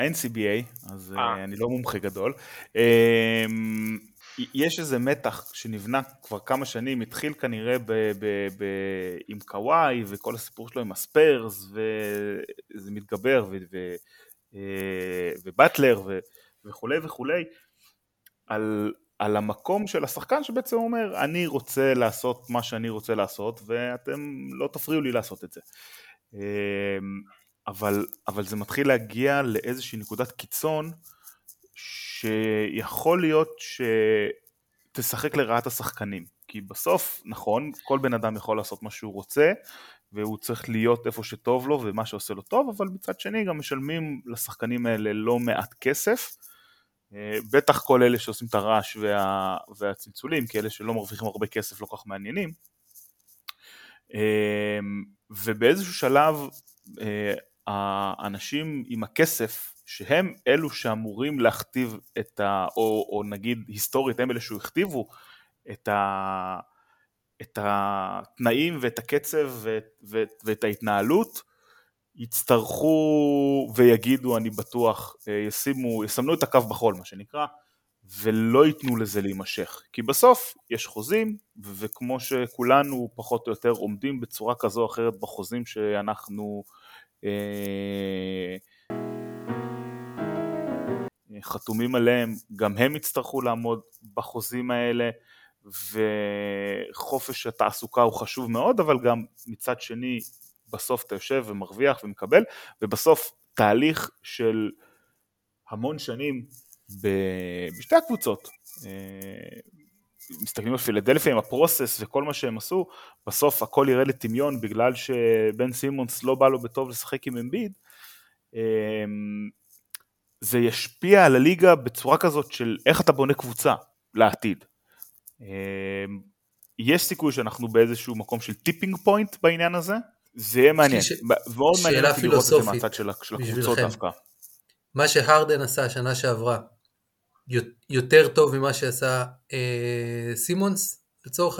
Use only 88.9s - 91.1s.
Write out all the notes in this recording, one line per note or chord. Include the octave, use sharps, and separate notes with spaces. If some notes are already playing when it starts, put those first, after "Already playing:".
Already playing: B2 G#3 E4
B2 A#3
D#3 G#3 E4
D#4
E4
D#4
C#4
B3
B2 G3 A#3